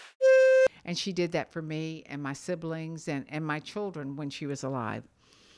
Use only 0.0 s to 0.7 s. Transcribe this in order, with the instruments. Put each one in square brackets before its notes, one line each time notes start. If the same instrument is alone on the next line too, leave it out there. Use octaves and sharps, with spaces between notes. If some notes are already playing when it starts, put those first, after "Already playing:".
[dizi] C5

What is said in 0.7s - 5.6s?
And she did that for me and my siblings and, and my children when she was alive.